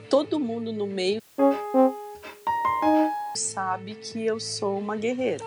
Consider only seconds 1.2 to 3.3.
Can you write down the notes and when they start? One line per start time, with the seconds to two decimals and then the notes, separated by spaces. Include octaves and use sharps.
1.39 C#4 G#4
1.74 C4
2.47 A#5
2.65 C6
2.82 D#4 G#5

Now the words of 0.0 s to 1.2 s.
todo mundo no meio